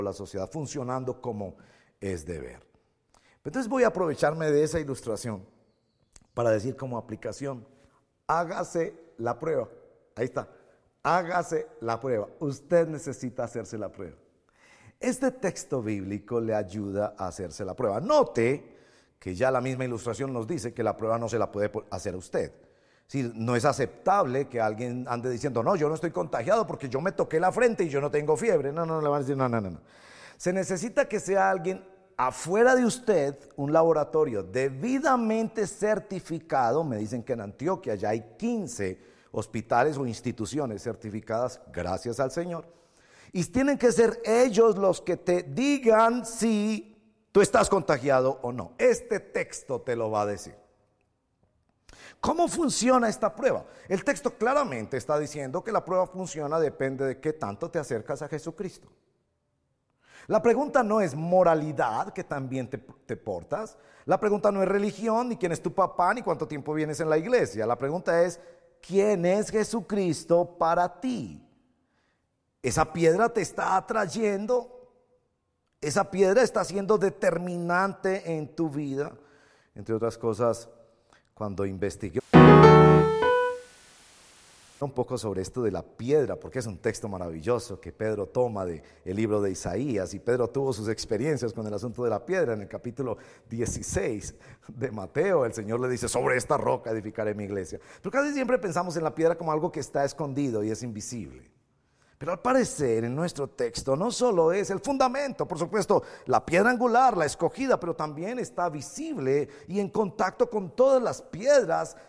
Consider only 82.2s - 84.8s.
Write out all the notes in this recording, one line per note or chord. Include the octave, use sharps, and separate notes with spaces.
D#2 D#3 F#3 B3
G#4
A4
B4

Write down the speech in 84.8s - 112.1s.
un poco sobre esto de la piedra, porque es un texto maravilloso que Pedro toma del el libro de Isaías, y Pedro tuvo sus experiencias con el asunto de la piedra en el capítulo 16 de Mateo, el Señor le dice, sobre esta roca edificaré mi iglesia. Pero casi siempre pensamos en la piedra como algo que está escondido y es invisible. Pero al parecer en nuestro texto no solo es el fundamento, por supuesto, la piedra angular, la escogida, pero también está visible y en contacto con todas las piedras